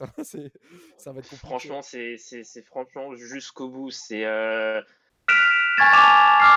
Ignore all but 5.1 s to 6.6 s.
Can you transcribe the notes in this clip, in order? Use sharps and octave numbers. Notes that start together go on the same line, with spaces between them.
F6 F#6 B6 D7 E7 F7
G#5 C#6 G#6 A6 E7
G#5 A5 D6 E7 F7
D6 F6 C7